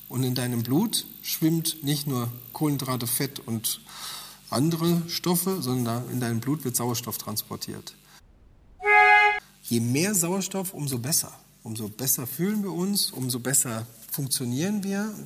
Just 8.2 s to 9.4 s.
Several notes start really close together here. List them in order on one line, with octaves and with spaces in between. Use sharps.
F#5 G#4 G#5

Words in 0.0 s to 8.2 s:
Und in deinem Blut schwimmt nicht nur Kohlenhydrate, Fett und andere Stoffe, sondern in deinem Blut wird Sauerstoff transportiert.